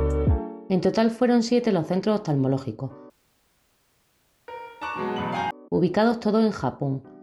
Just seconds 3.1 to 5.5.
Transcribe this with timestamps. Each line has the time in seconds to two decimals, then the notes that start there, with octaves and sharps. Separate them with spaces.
4.48 A#4
4.82 A5 A#5 C#6 D6 F#6
4.96 B2 F#3 G#3
5.16 A1 F#2 B5 F#7
5.32 F5 G5 G#5 A#5 G6